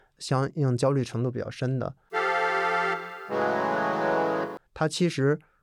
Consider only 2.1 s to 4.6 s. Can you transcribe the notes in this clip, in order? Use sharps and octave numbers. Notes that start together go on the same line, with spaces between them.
F3 G4 A4 F5
A2 C#3 E3 F#3 G#3